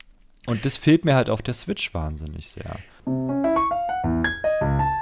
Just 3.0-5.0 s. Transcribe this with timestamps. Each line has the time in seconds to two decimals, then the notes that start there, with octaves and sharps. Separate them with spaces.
3.07 C3
3.29 C#4
3.44 E4
3.56 C#6
3.71 F5
3.89 F#5
4.04 E2
4.24 G#6
4.44 D#5
4.61 C#2
4.79 A5